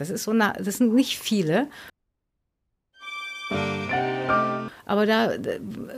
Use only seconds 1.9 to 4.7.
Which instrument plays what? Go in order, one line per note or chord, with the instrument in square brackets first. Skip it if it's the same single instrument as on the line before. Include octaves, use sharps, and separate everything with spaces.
[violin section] D6 G6
[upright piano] G2 [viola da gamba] D3 A#3 D4
[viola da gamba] C3 [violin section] D#4 G4 C5 [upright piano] F#5 A6 D7
[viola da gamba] A3 [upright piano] D#5 G6 [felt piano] D6 F6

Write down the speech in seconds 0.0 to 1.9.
Das ist so na, das sind nicht viele,